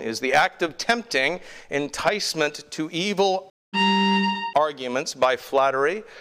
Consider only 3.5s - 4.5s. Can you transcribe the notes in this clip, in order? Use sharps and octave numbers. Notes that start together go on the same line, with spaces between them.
G3 A#5